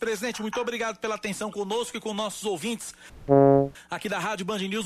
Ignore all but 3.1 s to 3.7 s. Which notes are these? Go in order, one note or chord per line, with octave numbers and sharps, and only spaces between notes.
C#3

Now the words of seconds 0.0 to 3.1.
Presidente, muito obrigado pela atenção conosco e com nossos ouvintes